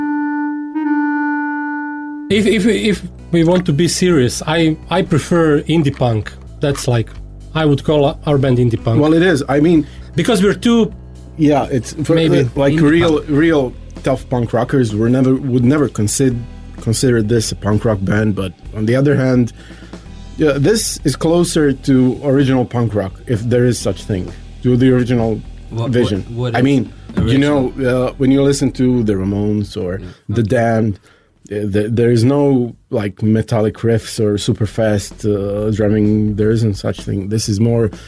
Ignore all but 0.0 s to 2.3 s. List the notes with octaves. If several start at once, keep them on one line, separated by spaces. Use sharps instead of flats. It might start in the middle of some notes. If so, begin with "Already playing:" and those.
Already playing: D4
D#4
D4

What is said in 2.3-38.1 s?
If, if if we want to be serious, I I prefer indie punk. That's like I would call our band indie punk Well, it is. I mean, because we're too. yeah, it's for, Maybe. like Indie real, real tough punk rockers. Were never would never consider consider this a punk rock band. But on the other hand, yeah, this is closer to original punk rock, if there is such thing, to the original What- vision. what- what I mean, you know, uh, when you listen to the Ramones or the Damned, there is no like metallic riffs or super fast uh, drumming. There isn't such thing. This is more